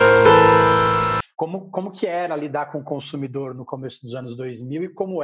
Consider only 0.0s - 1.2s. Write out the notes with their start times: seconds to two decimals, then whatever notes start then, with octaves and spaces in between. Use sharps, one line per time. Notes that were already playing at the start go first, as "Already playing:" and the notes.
Already playing: A2 A#4 C5
0.25 E3 A4 B4